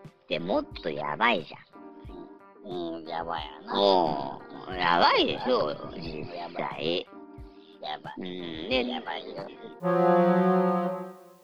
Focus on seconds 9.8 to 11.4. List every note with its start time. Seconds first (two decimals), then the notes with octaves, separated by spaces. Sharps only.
9.82 F3 F#3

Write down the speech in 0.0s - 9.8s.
てもっとやばいじゃん。うん、やばいやな。もう、やばいでしょ、実際。やばうん、い。で、やばいよ。